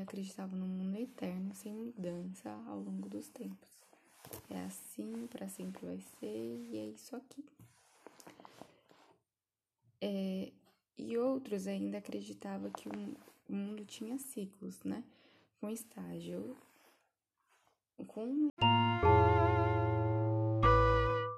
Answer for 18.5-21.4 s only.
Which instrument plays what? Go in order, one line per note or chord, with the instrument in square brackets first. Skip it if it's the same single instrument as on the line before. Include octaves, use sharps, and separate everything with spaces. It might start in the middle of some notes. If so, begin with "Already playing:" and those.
[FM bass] A2 [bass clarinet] A#3 [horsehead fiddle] F4 [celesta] A#5 F7
[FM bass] F2 [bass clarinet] A2 [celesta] G#4 A5
[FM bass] A1 [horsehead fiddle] B4 [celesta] D6